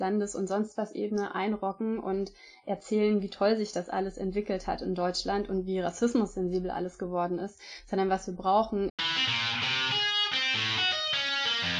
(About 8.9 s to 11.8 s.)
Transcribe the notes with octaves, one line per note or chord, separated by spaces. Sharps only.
E3
C4
A#2
C3
G#4
C4
A2
F#4
D#5
C#4
A#3
F2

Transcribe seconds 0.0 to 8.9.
Landes- und sonst was Ebene einrocken und erzählen, wie toll sich das alles entwickelt hat in Deutschland und wie rassismussensibel alles geworden ist, sondern was wir brauchen,